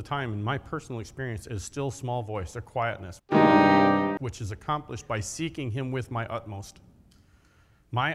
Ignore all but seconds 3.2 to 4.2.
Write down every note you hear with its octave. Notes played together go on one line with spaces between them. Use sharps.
G2 C3 D#3 G#3 D#4 G4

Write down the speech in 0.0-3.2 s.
time, in my personal experience, as still small voice, a quietness,